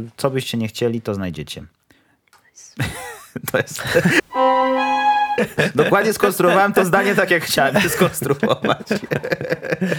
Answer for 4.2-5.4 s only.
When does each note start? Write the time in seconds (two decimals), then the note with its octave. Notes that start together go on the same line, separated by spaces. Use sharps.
4.33 C4 B5
4.77 G#5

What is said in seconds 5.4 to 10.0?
Dokładnie skonstruowałem to zdanie tak, jak chciałem skonstruować.